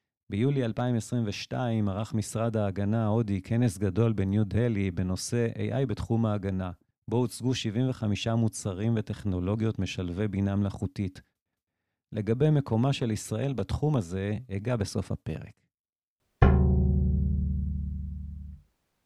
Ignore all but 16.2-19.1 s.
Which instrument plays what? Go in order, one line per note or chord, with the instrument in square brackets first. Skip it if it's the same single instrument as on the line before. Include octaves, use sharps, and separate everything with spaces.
[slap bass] G1 D2 C3 F#3